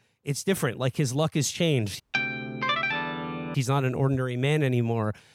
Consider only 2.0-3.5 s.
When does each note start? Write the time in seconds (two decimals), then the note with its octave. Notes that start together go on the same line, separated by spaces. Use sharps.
2.15 D2 C3 G5
2.62 C5
2.69 D5
2.76 E5
2.83 G5
2.90 E2 D3 G3 A5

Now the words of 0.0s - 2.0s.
it's different. Like his luck has changed.